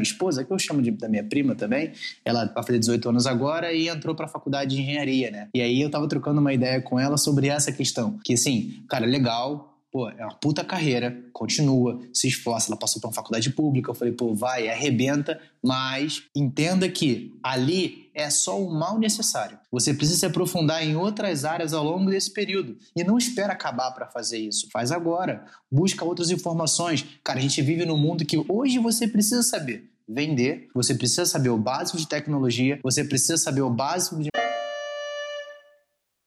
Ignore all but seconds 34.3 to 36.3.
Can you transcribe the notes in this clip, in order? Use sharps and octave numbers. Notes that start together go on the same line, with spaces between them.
D5 D#5 F5